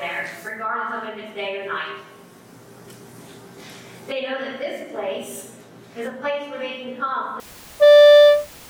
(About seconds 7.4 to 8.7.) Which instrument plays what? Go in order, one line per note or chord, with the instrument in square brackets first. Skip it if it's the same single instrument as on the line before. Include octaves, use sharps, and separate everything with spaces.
[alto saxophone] D5